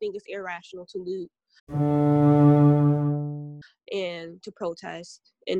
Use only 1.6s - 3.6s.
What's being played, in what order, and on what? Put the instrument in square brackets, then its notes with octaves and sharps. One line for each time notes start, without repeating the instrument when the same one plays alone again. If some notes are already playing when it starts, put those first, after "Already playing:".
[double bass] D3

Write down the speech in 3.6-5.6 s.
and to protest in